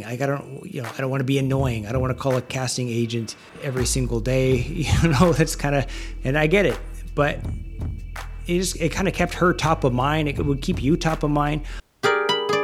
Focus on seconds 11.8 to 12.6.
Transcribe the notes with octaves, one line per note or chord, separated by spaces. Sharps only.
G4 G#4 A#4 D5
B5
G#4 D5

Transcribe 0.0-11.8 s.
I don't, you know, I don't want to be annoying. I don't want to call a casting agent every single day. You know, that's kind of, and I get it, but it just it kind of kept her top of mind. It would keep you top of mind.